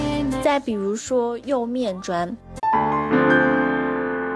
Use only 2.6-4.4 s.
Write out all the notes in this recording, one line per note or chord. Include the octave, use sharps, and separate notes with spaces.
A5
D2 B5
C6
D3 F3 C4
G6